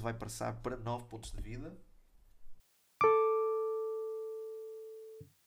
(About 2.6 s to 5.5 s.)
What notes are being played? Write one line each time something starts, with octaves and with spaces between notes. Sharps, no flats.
A4 D6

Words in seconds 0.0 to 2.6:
vai passar para 9 pontos de vida.